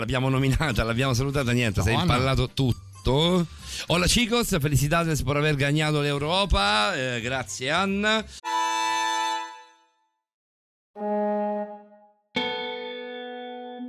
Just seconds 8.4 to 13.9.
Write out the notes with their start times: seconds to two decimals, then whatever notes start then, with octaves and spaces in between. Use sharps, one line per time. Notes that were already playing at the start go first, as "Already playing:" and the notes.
8.45 E4 B4 A5
10.99 G#3
12.36 B3 A4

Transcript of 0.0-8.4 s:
l'abbiamo nominata, l'abbiamo salutata, niente, No, sei Anna- impallato tutto. Esatto. Hola chicos, felicidades por aver gagnato l'Europa. eh, grazie Anna.